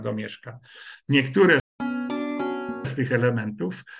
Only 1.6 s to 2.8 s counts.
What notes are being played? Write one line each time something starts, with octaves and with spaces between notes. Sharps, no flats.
B3 C#4
D4 F#4
C#4 F#4
A#3